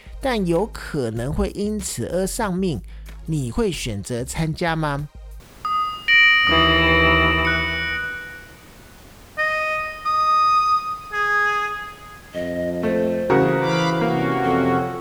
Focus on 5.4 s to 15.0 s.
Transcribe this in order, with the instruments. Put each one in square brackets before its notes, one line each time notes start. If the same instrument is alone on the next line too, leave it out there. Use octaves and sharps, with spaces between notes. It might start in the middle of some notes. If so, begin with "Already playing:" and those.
[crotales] D#6
A#6 D7 F#7
[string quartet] D#2 E3 [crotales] D#6
[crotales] F#6 C#7
[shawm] D#5
D#6
G#4
[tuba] F2 [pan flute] D#5
[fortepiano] A3 [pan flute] C5
[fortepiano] C#3 F#4 A#4 [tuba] E3
[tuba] E3 [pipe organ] F5 B5 D6
[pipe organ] C3 C#4 F#4 [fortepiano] A#3
[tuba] F2 [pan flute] A4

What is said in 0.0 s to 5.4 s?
但有可能会因此而丧命，你会选择参加吗？